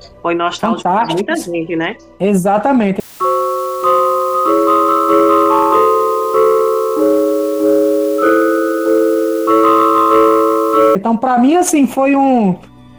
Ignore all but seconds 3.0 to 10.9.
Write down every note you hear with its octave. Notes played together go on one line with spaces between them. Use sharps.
F#4 C5 C#6 E6
F#4 C5 C6 D#6
D#6
E4 G#4 C#5 C#6 E6
C6 D#6
C#6 E6
E4 G#4 C#5 C#6 E6
C6 D#6
A5 C#6
F#4 A4 C5 C6 D#6
F#4 A4 C5 C#6 E6
D#4 G#4 C#5
D#4 G#4 C#5
E6
E4 A4 C5 D#6 F#6
E4 A4 C5
E4 A4 C#5 C#6 E6
C6 D#6
C#6 E6
C6 D#6
E4 A4 C#5 C#6 E6
D#4 A4 C#5 C#6 E6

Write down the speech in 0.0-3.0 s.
foi nostálgico para muita gente, né? Exatamente.